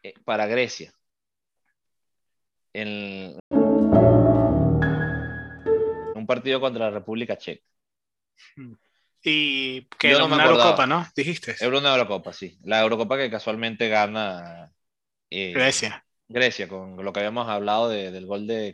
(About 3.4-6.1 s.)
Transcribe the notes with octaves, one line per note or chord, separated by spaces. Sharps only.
A3 C#4 D#4 C#5
A#1 F#3 D#4 C#5 E5
D#1
G#6
A4